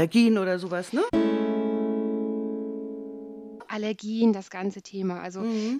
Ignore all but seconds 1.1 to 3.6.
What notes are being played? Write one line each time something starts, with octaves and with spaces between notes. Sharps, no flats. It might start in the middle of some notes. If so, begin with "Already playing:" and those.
G#3 A3 C#4 E4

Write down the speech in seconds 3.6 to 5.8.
Allergien, das ganze Thema. Also mhm.